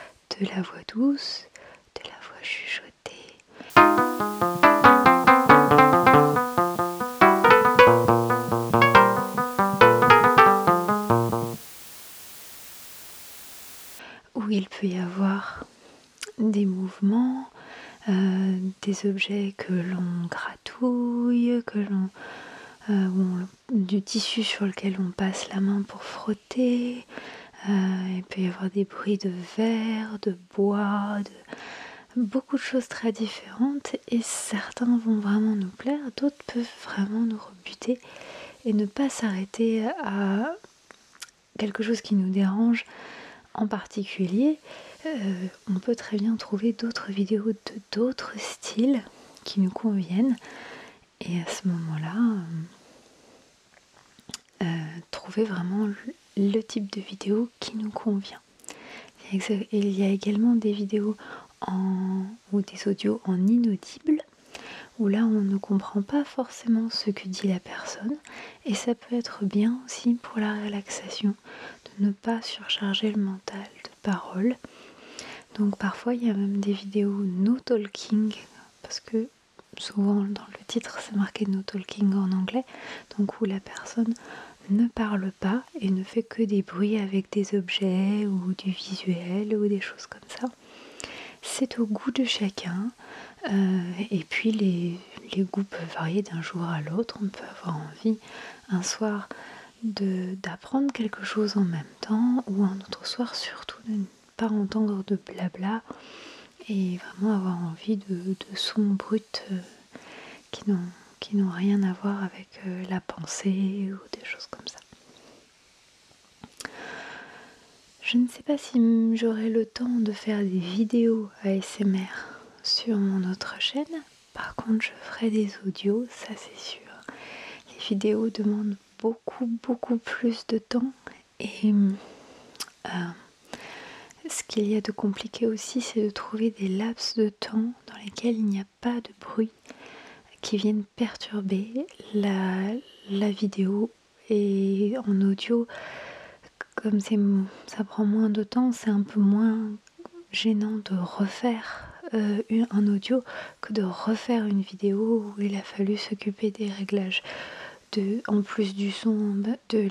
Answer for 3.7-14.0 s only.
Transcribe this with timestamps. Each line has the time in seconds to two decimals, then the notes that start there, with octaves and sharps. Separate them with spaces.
3.77 G#3 D#4 F4
3.98 B3
4.20 G#3
4.42 F3
4.63 G#3 D4 E4
4.84 G#3 B3 C#4
5.06 F3 C4
5.27 B3 C4
5.49 D3 B3 C#4
5.71 D3
5.78 C4
5.93 F3
6.07 C4
6.14 D3
6.36 B3
6.58 F3
6.79 F3
7.00 B3
7.21 G3 E4 F#4
7.44 B3 A#4
7.50 A4 B4
7.65 B3
7.79 B4 C#5
7.87 A#2
8.08 A#2
8.30 B3
8.52 A#2
8.74 A#2
8.82 C#5
8.95 G3 A#4 C5
9.16 B3
9.38 B3
9.59 G3
9.81 A#2 A4 B4
10.02 B3
10.10 G#4 A#4
10.24 B3
10.38 G4 A4
10.46 G3
10.67 F3
10.88 G#3
11.10 A#2
11.32 A#2